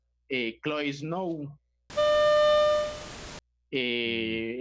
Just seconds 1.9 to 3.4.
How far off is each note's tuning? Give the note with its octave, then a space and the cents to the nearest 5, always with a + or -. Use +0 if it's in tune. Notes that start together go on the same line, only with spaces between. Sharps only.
D5 +40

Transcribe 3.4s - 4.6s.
Eh.